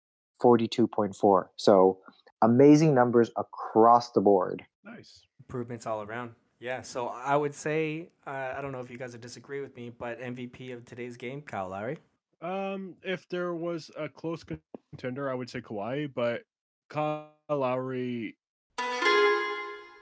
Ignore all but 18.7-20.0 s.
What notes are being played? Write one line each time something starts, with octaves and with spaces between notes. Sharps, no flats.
B3
F4 G#4